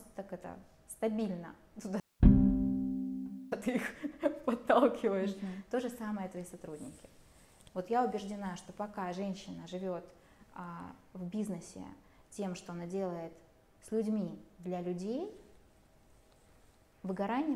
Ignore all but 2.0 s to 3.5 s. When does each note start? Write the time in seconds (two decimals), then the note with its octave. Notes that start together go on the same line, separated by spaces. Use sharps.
2.23 G3 C4